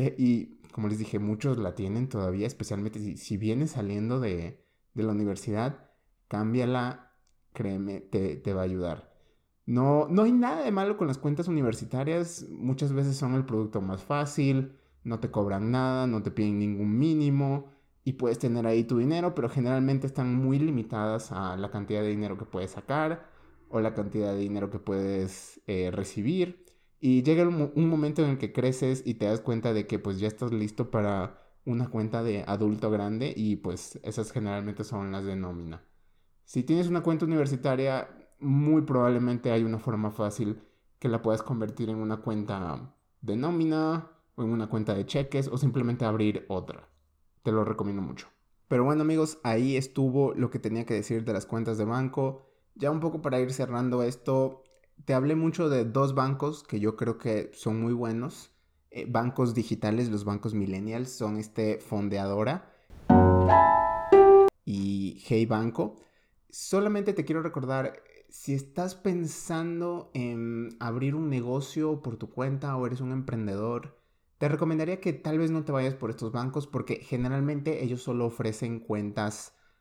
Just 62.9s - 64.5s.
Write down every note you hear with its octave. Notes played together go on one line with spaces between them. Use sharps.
F#2 F#5
E5 G#5 A5 B5
G4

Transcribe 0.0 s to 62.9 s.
y como les dije, muchos la tienen todavía, especialmente si, vienes saliendo de, de la universidad, cámbiala, créeme, te, te va a ayudar. No, no hay nada de malo con las cuentas universitarias. Muchas veces son el producto más fácil, no te cobran nada, no te piden ningún mínimo y puedes tener ahí tu dinero, pero generalmente están muy limitadas a la cantidad de dinero que puedes sacar o la cantidad de dinero que puedes eh, recibir. Y llega un, momento en el que creces y te das cuenta de que pues ya estás listo para una cuenta de adulto grande y pues esas generalmente son las de nómina. Si tienes una cuenta universitaria, muy probablemente hay una forma fácil que la puedas convertir en una cuenta de nómina o en una cuenta de cheques o simplemente abrir otra. Te lo recomiendo mucho. Pero bueno amigos, ahí estuvo lo que tenía que decir de las cuentas de banco. Ya un poco para ir cerrando esto, te hablé mucho de dos bancos que yo creo que son muy buenos. Eh, bancos digitales, los bancos millennials, son este Fondeadora